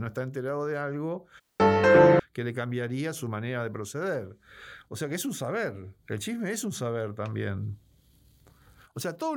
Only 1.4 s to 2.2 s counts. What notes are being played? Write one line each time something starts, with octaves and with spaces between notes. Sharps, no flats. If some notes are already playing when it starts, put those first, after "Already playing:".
G2 A4
C5
D3 F3